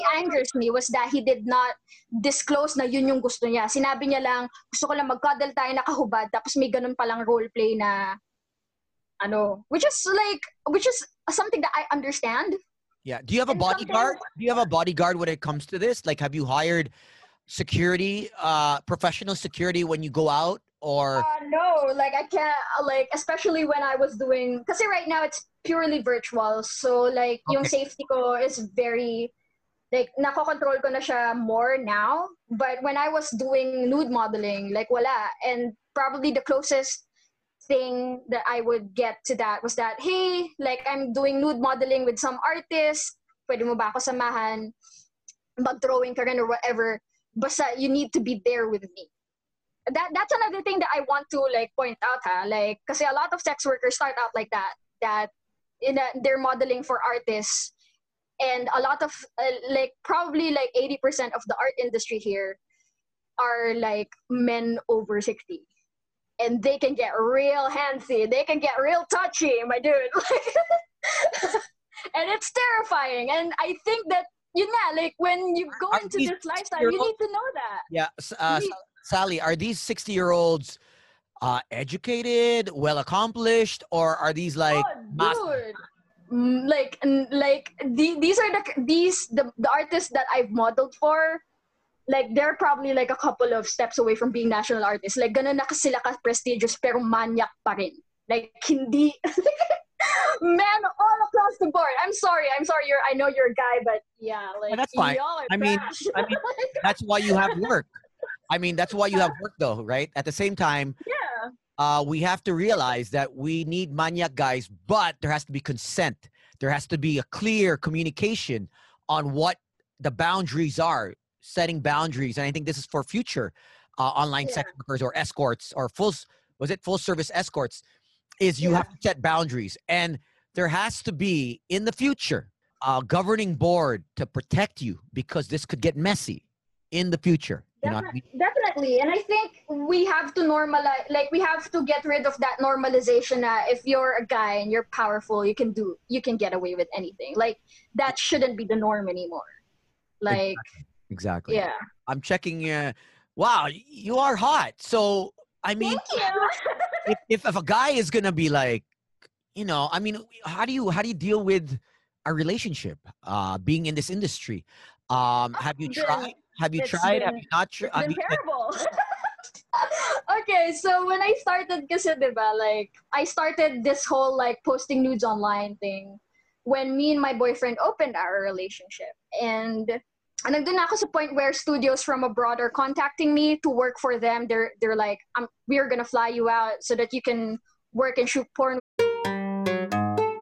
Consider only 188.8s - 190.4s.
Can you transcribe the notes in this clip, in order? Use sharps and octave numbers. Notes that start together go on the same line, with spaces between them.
A#4
G3
F#3
G#2
A4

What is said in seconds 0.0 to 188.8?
oh. angers me was that he did not disclose na yun yung gusto niya. Sinabi niya lang, gusto ko lang mag-cuddle tayo nakahubad, tapos may ganun palang role play na ano, which is like which is something that I understand. yeah. Do you have a and bodyguard? Do you have a bodyguard when it comes to this? Like, have you hired security, uh, professional security when you go out, or Uh, no, like I can't, uh, like especially when I was doing, because right now it's purely virtual, so like yung Okay. safety ko is very, like nakokontrol ko na siya more now. But when I was doing nude modeling, like wala, and probably the closest thing that I would get to that was that, hey, like I'm doing nude modeling with some artist, pwede mo ba ako samahan, mag-drawing ka rin or whatever. Basta you need to be there with me. That that's another thing that I want to like point out ha. Like because a lot of sex workers start out like that that in a, they're modeling for artists. And a lot of uh, like probably like 80% of the art industry here are like men over 60 and they can get real handsy. They can get real touchy my dude. And it's terrifying. And I think that you know like when you go Are into this lifestyle you need to know that. Yeah, uh, Me- Sally, are these sixty-year-olds uh, educated, well accomplished, or are these like oh, dude. Mm, like like the, these are the these the, the artists that I've modeled for like they're probably like a couple of steps away from being national artists. Like ganun na sila ka prestigious pero manyak pa rin. Like hindi man all across the board I'm sorry I'm sorry you're I know you're a guy but yeah like that's fine. I mean- I mean, that's why you have work. I mean, that's why you have work, though, right? At the same time, yeah uh, we have to realize that we need maniac guys, but there has to be consent. There has to be a clear communication on what the boundaries are, setting boundaries. And I think this is for future uh, online sex workers or escorts or full, was it full service escorts? Is you Yeah. have to set boundaries. And there has to be in the future a governing board to protect you because this could get messy in the future. You know I mean? Definitely. And I think we have to normalize, like, we have to get rid of that normalization that if you're a guy and you're powerful, you can do, you can get away with anything. Like, that shouldn't be the norm anymore. Like, Exactly. yeah. I'm checking. Uh, wow, you are hot. So I mean, if, if if a guy is gonna be like, you know, I mean, how do you how do you deal with a relationship? Uh, being in this industry, um, have you Been- tried? Have you tried? have you not tried? It's been terrible. okay, so when I started kasi, diba, like, I started this whole, like, posting nudes online thing when me and my boyfriend opened our relationship. And nandun na ako sa point where studios from abroad are contacting me to work for them. They're they're like, um, we're gonna fly you out so that you can work and shoot porn